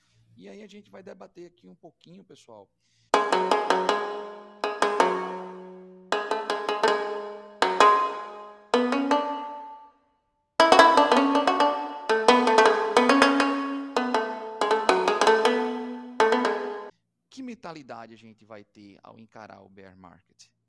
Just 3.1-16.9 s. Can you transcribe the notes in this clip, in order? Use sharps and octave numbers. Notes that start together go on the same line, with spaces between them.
G#3
F#3
G#3
F#3
G#3
G#3
G#3
F#3
G#3
A3
G#3
G#3
A3
G#3
F#3
G#3
B3
C#4
D4
E4
F#4
E4
D4
B3
C#4
D4
F#4
D4
A3
B3
A3
A3
G#3
B3
C#4
C#4
C#4
B3
A3
G#3
A3
F#3
G#3
G#3
A3
B3
A3
B3
G#3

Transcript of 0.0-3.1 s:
E aí a gente vai debater aqui um pouquinho, pessoal,